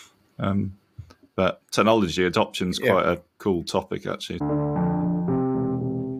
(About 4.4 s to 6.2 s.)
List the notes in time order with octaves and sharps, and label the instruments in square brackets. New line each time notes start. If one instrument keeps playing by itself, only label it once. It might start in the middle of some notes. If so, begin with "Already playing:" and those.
Already playing: [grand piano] D2
D3
F2
F2
C3
E1
C3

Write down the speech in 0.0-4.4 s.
um, but technology adoption is yeah. quite a cool topic actually.